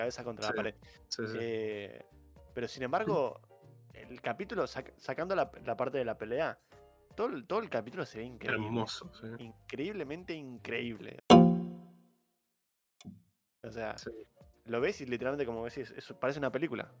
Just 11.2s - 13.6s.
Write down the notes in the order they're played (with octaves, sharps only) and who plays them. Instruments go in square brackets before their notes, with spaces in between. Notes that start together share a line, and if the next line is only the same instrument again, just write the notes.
[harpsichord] D#2 F3